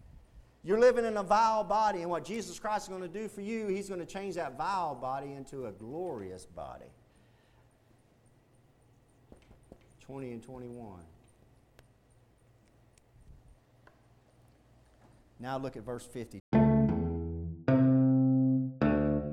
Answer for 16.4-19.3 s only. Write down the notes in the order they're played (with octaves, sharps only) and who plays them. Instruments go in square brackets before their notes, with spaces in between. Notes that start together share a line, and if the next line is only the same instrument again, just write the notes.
[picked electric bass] C#2 A3
E2
C3
D2